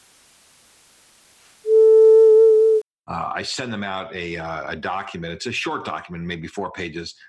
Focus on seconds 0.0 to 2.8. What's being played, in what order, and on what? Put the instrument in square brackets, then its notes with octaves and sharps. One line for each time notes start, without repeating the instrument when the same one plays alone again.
[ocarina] A4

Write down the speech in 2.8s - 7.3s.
uh, I send them out a, uh, a document. It's a short document, maybe four pages.